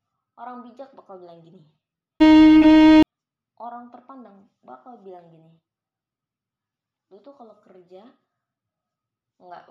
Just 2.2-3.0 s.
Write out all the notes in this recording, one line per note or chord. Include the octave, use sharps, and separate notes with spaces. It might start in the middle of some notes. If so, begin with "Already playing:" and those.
Already playing: D#4
D#4